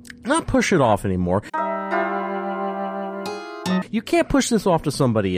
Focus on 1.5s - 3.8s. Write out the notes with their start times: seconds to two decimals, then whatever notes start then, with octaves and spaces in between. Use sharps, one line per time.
1.53 G3 D#4 E5
1.91 E4 F4 G4
3.26 G#4
3.66 F#3 D#5 A5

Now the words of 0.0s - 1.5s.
not push it off anymore.